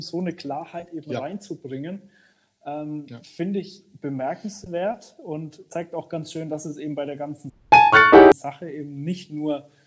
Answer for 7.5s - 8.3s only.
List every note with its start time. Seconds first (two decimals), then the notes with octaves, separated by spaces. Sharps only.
7.72 G#5 A5 D#7
7.92 C#6 F6 F#6 A6 C#7
8.12 D#4 E4 G4 G#4 C#5 F#5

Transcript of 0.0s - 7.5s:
so eine Klarheit eben ja. reinzubringen ähm, ja. Finde ich bemerkenswert und zeigt auch ganz schön, dass es eben bei der ganzen